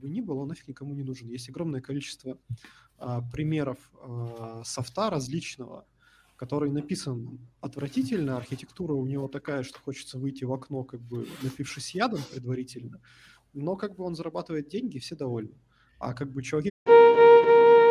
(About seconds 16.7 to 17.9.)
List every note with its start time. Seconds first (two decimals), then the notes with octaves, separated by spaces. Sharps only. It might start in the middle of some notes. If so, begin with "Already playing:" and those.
16.88 A#4
17.18 A#4
17.46 A#4